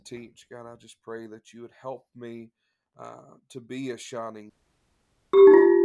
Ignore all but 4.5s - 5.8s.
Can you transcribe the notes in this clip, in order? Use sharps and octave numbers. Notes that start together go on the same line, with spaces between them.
G4
D#4
F4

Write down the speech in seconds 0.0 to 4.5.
teach, God, I just pray that you would help me uh, to be a shining